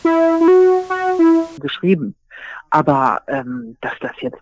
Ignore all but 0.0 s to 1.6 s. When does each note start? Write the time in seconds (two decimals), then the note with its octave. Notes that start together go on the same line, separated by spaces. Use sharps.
0.05 E4
0.41 E4
0.48 F#4
0.90 F#4
1.19 E4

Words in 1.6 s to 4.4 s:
geschrieben. Aber ähm, dass das jetzt